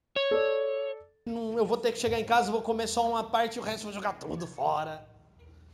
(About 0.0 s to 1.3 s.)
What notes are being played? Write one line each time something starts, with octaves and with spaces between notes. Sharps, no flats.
C#5
A4 D5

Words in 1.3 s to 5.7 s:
não, eu vou ter que chegar em casa, vou comer só uma parte e o resto vou jogar tudo fora.